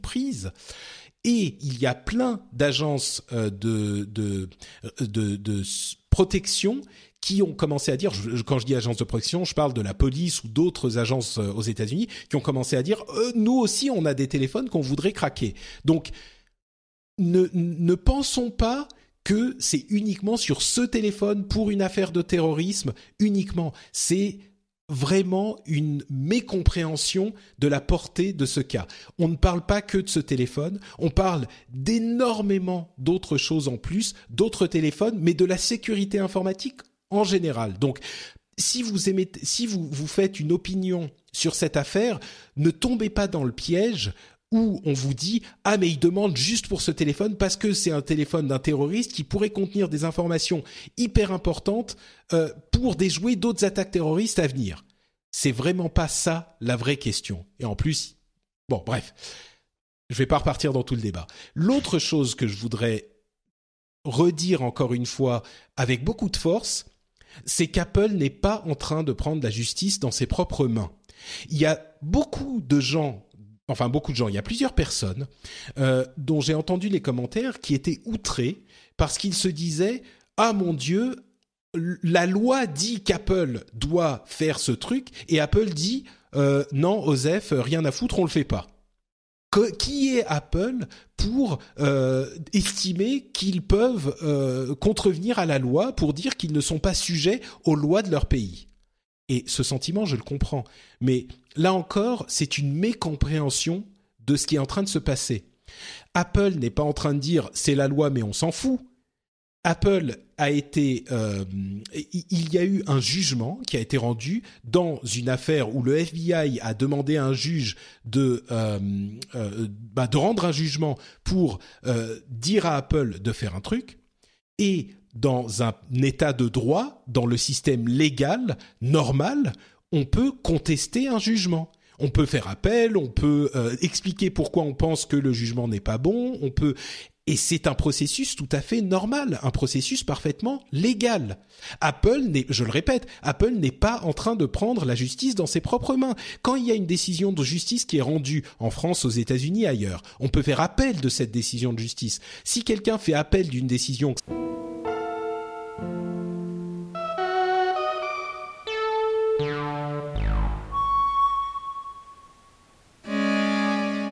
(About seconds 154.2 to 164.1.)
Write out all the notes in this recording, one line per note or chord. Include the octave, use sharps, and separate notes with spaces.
A#3 B3 E4
A4 F5
F3 A3
E5
F#4
D#5
D6
A4
D3
G#1
C#6
G#3 C#4 D5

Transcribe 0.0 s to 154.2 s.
prise. Et il y a plein d'agences euh, de, de protection qui ont commencé à dire, quand je dis agence de protection, je parle de la police ou d'autres agences euh, aux États-Unis, qui ont commencé à dire, euh, nous aussi, on a des téléphones qu'on voudrait craquer. Donc, ne, ne pensons pas que c'est uniquement sur ce téléphone pour une affaire de terrorisme uniquement. C'est vraiment une mécompréhension de la portée de ce cas. On ne parle pas que de ce téléphone, on parle d'énormément d'autres choses en plus, d'autres téléphones, mais de la sécurité informatique en général. Donc, si vous vous faites une opinion sur cette affaire, ne tombez pas dans le piège où on vous dit ah mais il demande juste pour ce téléphone parce que c'est un téléphone d'un terroriste qui pourrait contenir des informations hyper importantes euh, pour déjouer d'autres attaques terroristes à venir. C'est vraiment pas ça la vraie question. Et en plus, bon bref, je vais pas repartir dans tout le débat. L'autre chose que je voudrais redire encore une fois avec beaucoup de force, c'est qu'Apple n'est pas en train de prendre la justice dans ses propres mains. Il y a beaucoup de gens, enfin beaucoup de gens, il y a plusieurs personnes euh, dont j'ai entendu les commentaires qui étaient outrés parce qu'ils se disaient ah mon Dieu, la loi dit qu'Apple doit faire ce truc et Apple dit euh, non, Osef, rien à foutre, on le fait pas qui est Apple pour euh, estimer qu'ils peuvent euh, contrevenir à la loi pour dire qu'ils ne sont pas sujets aux lois de leur pays Et ce sentiment, je le comprends. Mais là encore, c'est une mécompréhension de ce qui est en train de se passer. Apple n'est pas en train de dire c'est la loi mais on s'en fout. Apple a été, euh, il y a eu un jugement qui a été rendu dans une affaire où le FBI a demandé à un juge de euh, euh, bah, de rendre un jugement pour dire à Apple de faire un truc et dans un état de droit, dans le système légal normal, on peut contester un jugement. On peut faire appel, on peut expliquer pourquoi on pense que le jugement n'est pas bon, on peut et c'est un processus tout à fait normal, un processus parfaitement légal. Apple n'est, je le répète, Apple n'est pas en train de prendre la justice dans ses propres mains. Quand il y a une décision de justice qui est rendue en France, aux États-Unis, ailleurs, on peut faire appel de cette décision de justice. Si quelqu'un fait appel d'une décision, que